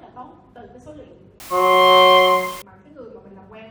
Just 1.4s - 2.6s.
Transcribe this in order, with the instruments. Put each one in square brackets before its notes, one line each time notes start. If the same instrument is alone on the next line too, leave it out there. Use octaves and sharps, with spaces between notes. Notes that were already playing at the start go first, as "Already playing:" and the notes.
[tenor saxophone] F#3 [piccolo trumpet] C6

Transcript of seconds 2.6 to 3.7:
mà cái người mà mình làm quen